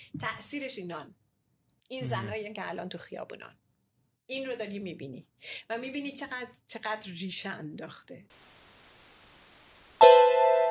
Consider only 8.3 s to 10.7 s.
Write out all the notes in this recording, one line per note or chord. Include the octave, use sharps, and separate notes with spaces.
B4 C5 E5 A5